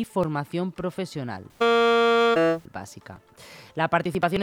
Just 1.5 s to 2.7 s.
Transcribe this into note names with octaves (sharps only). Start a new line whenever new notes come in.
A#3
E3